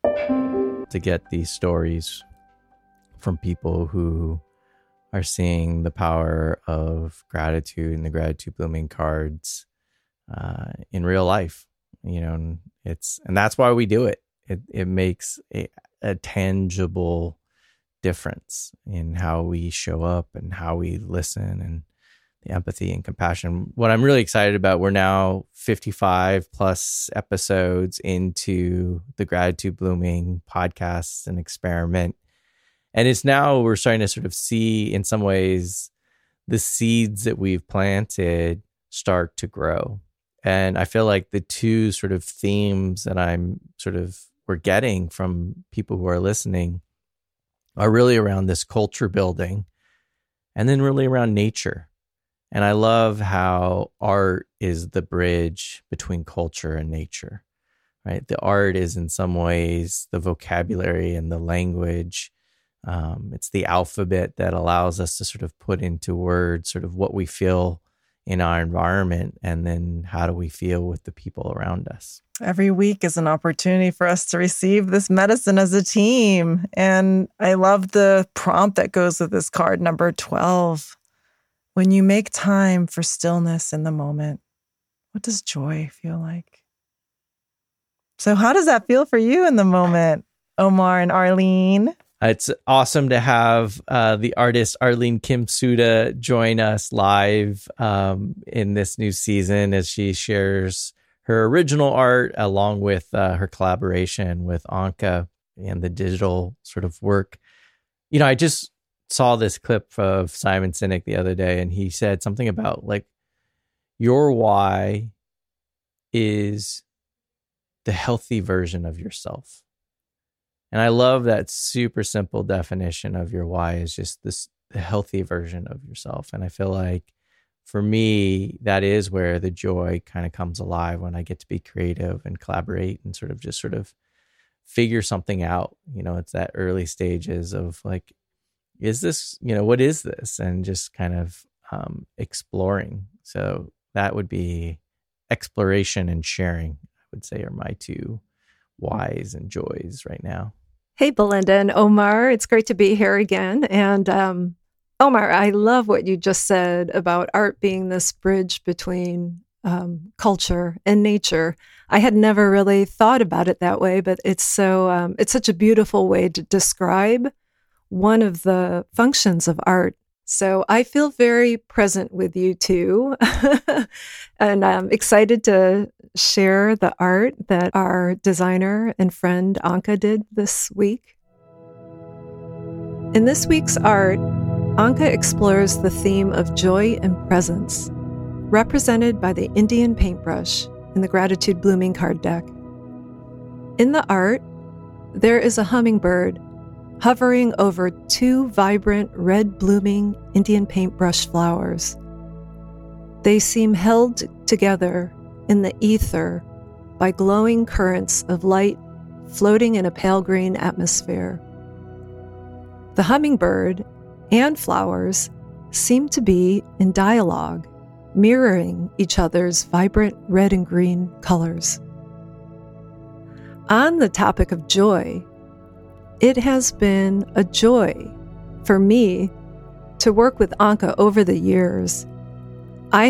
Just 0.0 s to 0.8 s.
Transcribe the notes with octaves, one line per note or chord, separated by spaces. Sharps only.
D5
C4
G4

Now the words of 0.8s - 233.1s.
to get these stories from people who are seeing the power of gratitude and the gratitude blooming cards uh, in real life you know it's and that's why we do it it, it makes a, a tangible difference in how we show up and how we listen and the empathy and compassion. What I'm really excited about, we're now 55 plus episodes into the Gratitude Blooming podcast and experiment. And it's now we're starting to sort of see, in some ways, the seeds that we've planted start to grow. And I feel like the two sort of themes that I'm sort of we're getting from people who are listening are really around this culture building and then really around nature. And I love how art is the bridge between culture and nature, right? The art is in some ways the vocabulary and the language. Um, it's the alphabet that allows us to sort of put into words sort of what we feel in our environment and then how do we feel with the people around us every week is an opportunity for us to receive this medicine as a team and i love the prompt that goes with this card number 12 when you make time for stillness in the moment what does joy feel like so how does that feel for you in the moment omar and arlene it's awesome to have uh, the artist Arlene Kim Suda join us live um, in this new season as she shares her original art along with uh, her collaboration with Anka and the digital sort of work. You know, I just saw this clip of Simon Sinek the other day, and he said something about like your why is the healthy version of yourself and I love that super simple definition of your why is just this the healthy version of yourself. And I feel like for me, that is where the joy kind of comes alive when I get to be creative and collaborate and sort of just sort of figure something out. You know, it's that early stages of like, is this, you know, what is this? And just kind of um, exploring. So that would be exploration and sharing, I would say, are my two whys and joys right now. Hey, Belinda and Omar. It's great to be here again. And um, Omar, I love what you just said about art being this bridge between um, culture and nature. I had never really thought about it that way, but it's so um, it's such a beautiful way to describe one of the functions of art. So I feel very present with you too, and I'm excited to share the art that our designer and friend Anka did this week. In this week's art, Anka explores the theme of joy and presence, represented by the Indian paintbrush in the Gratitude Blooming card deck. In the art, there is a hummingbird hovering over two vibrant red blooming Indian paintbrush flowers. They seem held together in the ether by glowing currents of light floating in a pale green atmosphere. The hummingbird and flowers seem to be in dialogue, mirroring each other's vibrant red and green colors. On the topic of joy, it has been a joy for me to work with Anka over the years I